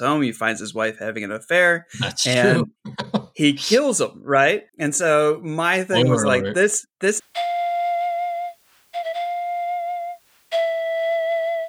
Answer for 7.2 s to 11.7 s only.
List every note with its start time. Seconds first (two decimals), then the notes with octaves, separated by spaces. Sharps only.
7.35 F5
8.94 F5
9.04 E5
9.14 F5
10.52 E5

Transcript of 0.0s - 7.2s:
home, he finds his wife having an affair. That's and true. he kills him, right? And so my thing was like, this this